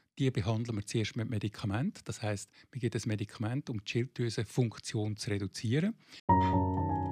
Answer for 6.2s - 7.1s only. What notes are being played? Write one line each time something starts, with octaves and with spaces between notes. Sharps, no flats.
F#2 A#5
F#2 A5
D#3 A5
G#5